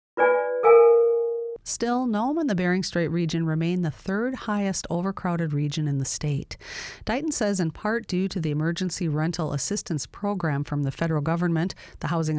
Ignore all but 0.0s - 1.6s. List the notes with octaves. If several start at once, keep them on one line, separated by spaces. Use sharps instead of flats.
F4 B4 D5 G#5
A4 A#4 F5 G#5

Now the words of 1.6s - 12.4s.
Still, Nome and the Bering Strait region remain the third highest overcrowded region in the state. Dighton says, in part due to the Emergency Rental Assistance Program from the federal government, the Housing